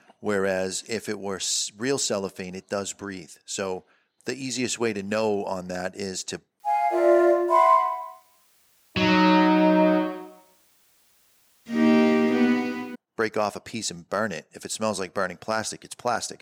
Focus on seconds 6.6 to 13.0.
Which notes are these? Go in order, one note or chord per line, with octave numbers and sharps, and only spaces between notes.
F5 G#5
F4 A#4 D5 E5
E5 F#5 B5 C6
F#3 D#4
A#3 D#4 G4
B3